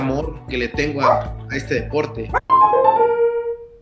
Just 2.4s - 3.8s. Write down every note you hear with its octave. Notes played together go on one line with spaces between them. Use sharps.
C6
G#5
C5
A5
A#4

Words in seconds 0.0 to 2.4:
amor que le tengo a, este deporte.